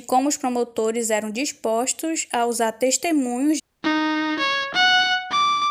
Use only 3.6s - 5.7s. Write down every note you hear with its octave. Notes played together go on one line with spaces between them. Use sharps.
D#4
C#5
F#5
D6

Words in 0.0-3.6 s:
como os promotores eram dispostos a usar testemunhos